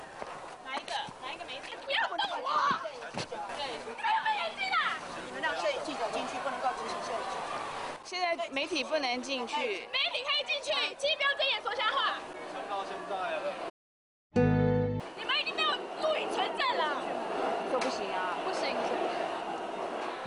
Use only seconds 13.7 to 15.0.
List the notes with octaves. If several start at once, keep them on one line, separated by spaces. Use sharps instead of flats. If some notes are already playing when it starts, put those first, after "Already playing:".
G#1 D#3 B3 A4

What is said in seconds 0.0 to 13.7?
哪一个？哪一个媒体？不要动我！对。还有没有进来？你们让摄影记者进。现在媒体不能进去。媒体可以进去，请不要睁眼说瞎话。到现在了。